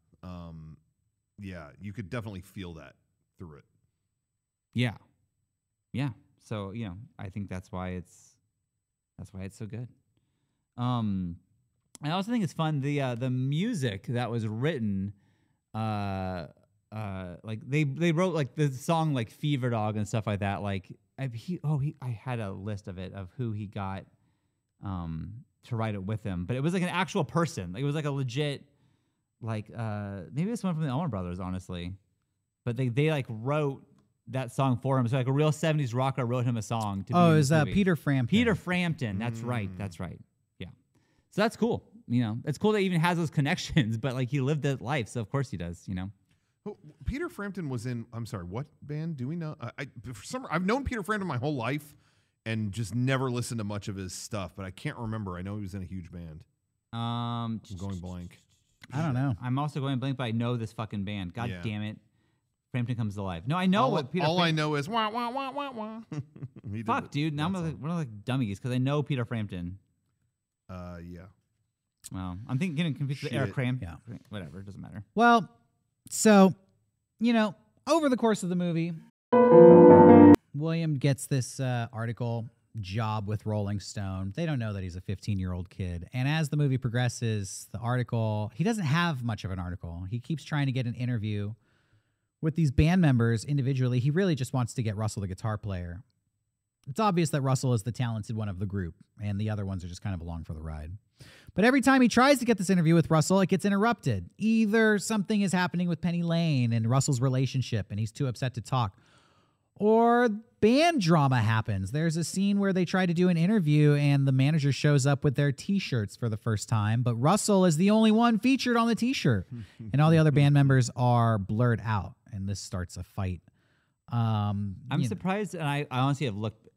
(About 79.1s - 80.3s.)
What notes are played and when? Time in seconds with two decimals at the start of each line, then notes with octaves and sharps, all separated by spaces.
79.32 A#3 B4
79.51 F3
79.70 G2
79.90 G2
80.09 A#3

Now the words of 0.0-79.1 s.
Um yeah, you could definitely feel that through it. Yeah. Yeah. So, you know, I think that's why it's that's why it's so good. Um I also think it's fun the uh the music that was written uh uh like they they wrote like the song like Fever Dog and stuff like that like I, he oh he I had a list of it of who he got um to write it with him but it was like an actual person like it was like a legit like uh maybe it's one from the Allman Brothers honestly but they they like wrote that song for him. So like a real '70s rocker wrote him a song. To oh, in is this that movie. Peter Frampton? Peter Frampton. That's right. That's right. Yeah. So that's cool. You know, it's cool that he even has those connections. But like he lived that life, so of course he does. You know. Oh, Peter Frampton was in. I'm sorry, what band? Do we know? I, I for some I've known Peter Frampton my whole life, and just never listened to much of his stuff. But I can't remember. I know he was in a huge band. Um, I'm going blank. I don't know. I'm also going blank, but I know this fucking band. God Yeah. damn it. Frampton comes alive. No, I know all what Peter all I Fram- know is wah wah wah wah wah. He did Fuck, it. dude. Now I'm like, we're like dummies because I know Peter Frampton. Uh, yeah. Well, I'm thinking getting confused with Eric Shit. Cram. Yeah. Whatever, it doesn't matter. Well, so, you know, over the course of the movie,